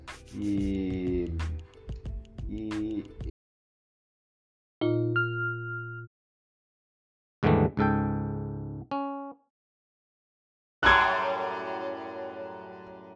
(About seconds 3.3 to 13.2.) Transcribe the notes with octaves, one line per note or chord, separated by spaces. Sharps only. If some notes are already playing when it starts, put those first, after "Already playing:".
A#2 D#4 F4
F6
D#2 G#2 D3 E3 G3 A3
C#2 G#2 A4 G5
C#4
F#2 A2 G3 F#6 G#6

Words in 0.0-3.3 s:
e, e